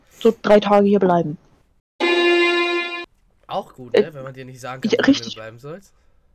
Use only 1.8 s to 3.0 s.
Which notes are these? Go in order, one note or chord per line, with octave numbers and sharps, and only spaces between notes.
F4